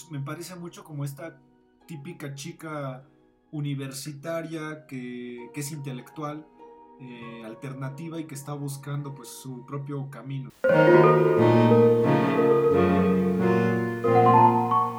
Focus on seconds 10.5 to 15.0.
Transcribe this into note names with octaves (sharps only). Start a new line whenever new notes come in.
C5
D#3 A#3 D#4 C#5
C5
F4
F#4
A4
A#2 A3 D#4
A#4
C#3 F3 A3 D#4
A#4
A4
A#4
F#2 C#3 F3 A3
A#4
A4
A#2 F#3 A#3 F4
A#2 F3 C4 F4 A#4
F#5
C6
A5
A#5
C#6